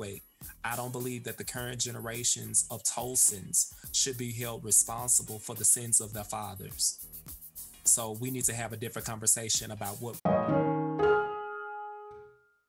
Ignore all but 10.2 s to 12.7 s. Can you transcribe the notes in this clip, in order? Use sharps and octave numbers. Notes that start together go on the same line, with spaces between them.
A1 D#5
D#3 C#4
G#4 F6